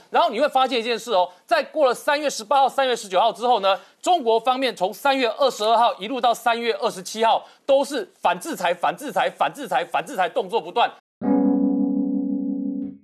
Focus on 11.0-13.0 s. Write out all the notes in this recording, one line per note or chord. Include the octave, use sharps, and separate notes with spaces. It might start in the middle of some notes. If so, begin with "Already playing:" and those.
G3 G#3 B3 C#4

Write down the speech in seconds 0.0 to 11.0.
然后你会发现一件事哦，在过了三月十八号、三月十九号之后呢？中国方面从三月二十二号一路到三月二十七号，都是反制裁、反制裁、反制裁、反制裁动作不断。